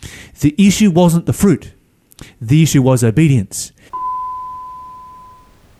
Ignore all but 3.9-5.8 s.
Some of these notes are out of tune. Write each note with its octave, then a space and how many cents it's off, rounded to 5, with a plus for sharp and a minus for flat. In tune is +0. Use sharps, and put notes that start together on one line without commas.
B5 +35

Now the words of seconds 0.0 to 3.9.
The issue wasn't the fruit. The issue was obedience.